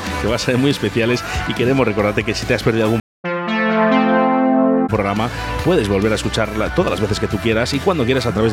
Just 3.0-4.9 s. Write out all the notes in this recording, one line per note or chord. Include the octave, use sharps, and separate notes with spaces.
F3
A3
F3
C4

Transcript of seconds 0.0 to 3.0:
que van a ser muy especiales y queremos recordarte que si te has perdido algún